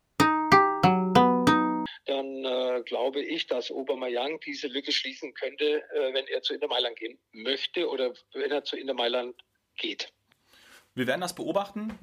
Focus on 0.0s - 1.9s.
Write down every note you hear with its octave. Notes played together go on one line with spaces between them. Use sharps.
D#4
G4
F#3
B3
D#4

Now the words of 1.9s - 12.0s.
dann äh, glaube ich, dass Aubameyang diese Lücke schließen könnte, äh, wenn er zu Inter Mailand gehen möchte oder wenn er zu Inter Mailand geht. Wir werden das beobachten.